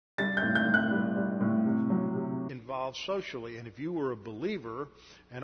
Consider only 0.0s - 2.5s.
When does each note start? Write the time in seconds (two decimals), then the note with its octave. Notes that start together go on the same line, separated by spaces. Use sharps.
0.18 G3 A6
0.37 G6
0.43 A2
0.55 G6
0.67 A2
0.74 F#6
0.91 G3
1.16 G3
1.41 A2
1.65 C3
1.90 F#3
2.14 C3